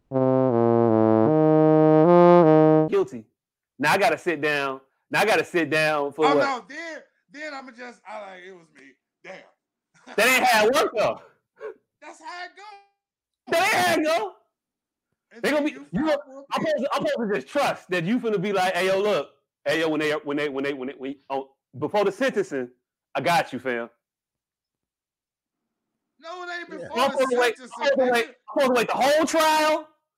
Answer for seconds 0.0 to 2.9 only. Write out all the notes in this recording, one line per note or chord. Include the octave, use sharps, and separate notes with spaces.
C3
A#2
A2
D#3
F3
D#3